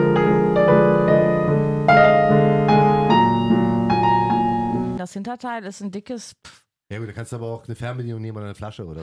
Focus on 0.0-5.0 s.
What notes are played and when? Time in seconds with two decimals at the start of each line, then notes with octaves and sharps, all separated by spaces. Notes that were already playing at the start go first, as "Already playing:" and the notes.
Already playing: D3 F3 G#3 A#4
0.16 G#4
0.26 D3 F3 G#3 A#4
0.56 D5
0.67 D3 F3 G#3 B4
1.08 D3 F3 G#3 D#5
1.47 D3 G#3
1.88 D3 F5
1.92 G#3 D#5
2.04 F5
2.29 D3 G#3
2.68 D3 G#3 G#5
3.09 A#2 F#3 A#5
3.50 A#2 F#3
3.90 A#2 F#3 G#5
4.03 A#5
4.30 A#2 F#3 G#5
4.70 B2 F#3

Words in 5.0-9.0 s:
Das Hinterteil ist ein dickes. Pff, Ja gut, da kannst du aber auch eine Fernbedienung nehmen oder eine Flasche oder